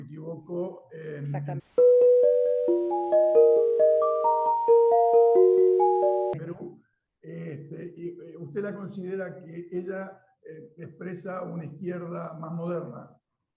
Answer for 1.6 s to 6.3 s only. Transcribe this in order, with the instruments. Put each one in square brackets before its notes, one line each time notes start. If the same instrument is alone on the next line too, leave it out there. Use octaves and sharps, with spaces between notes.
[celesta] B4
B4
D5
D5
F4
G#5
D#5
A#4
G#4
D#5
D6
A#5
A#5
A#4
F5
A#4
F#4
F#4
G#5
D5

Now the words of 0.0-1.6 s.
equivoco, en.